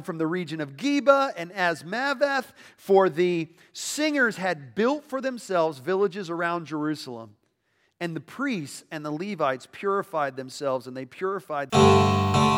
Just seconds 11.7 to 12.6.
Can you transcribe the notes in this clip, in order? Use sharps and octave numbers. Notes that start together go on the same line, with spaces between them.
G2 D3 A3
D3 A3